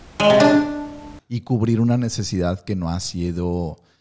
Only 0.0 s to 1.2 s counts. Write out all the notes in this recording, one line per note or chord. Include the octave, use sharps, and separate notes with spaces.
G#3
C3
D4